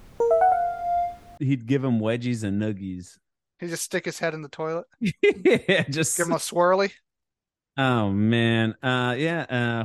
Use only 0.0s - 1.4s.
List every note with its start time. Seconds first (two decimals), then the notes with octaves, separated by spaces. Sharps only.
0.20 A#4
0.31 E5
0.41 F#5
0.52 F5